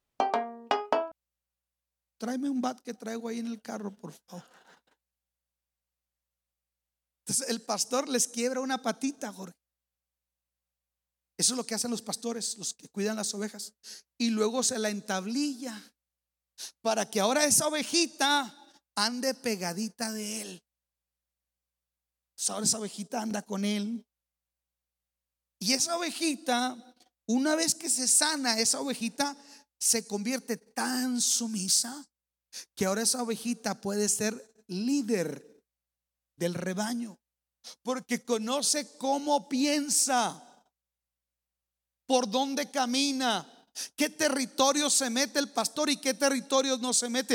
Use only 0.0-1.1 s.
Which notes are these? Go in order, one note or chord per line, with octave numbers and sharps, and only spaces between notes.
G4
A#3
G#4
E4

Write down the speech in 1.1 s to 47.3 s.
Tráeme un bat que traigo ahí en el carro, por favor. Entonces el pastor les quiebra una patita, Jorge. Eso es lo que hacen los pastores, los que cuidan las ovejas. Y luego se la entablilla para que ahora esa ovejita ande pegadita de él. ahora esa ovejita anda con él. Y esa ovejita, una vez que se sana, esa ovejita se convierte tan sumisa que ahora esa ovejita puede ser líder del rebaño, porque conoce cómo piensa, por dónde camina, qué territorio se mete el pastor y qué territorio no se mete.